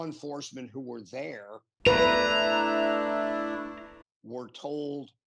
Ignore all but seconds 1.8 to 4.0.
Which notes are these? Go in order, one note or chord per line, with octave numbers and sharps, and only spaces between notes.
A3 D4 E4 B4 A#5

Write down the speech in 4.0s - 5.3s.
were told